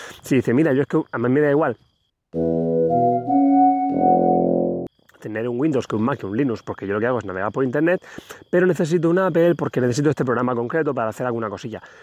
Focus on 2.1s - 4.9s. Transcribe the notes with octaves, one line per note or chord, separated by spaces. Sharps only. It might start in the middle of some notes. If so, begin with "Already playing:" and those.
E2 B4
B2 F5
C#4 F#5
F1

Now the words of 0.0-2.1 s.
Si dices, mira, yo es que a mí me da igual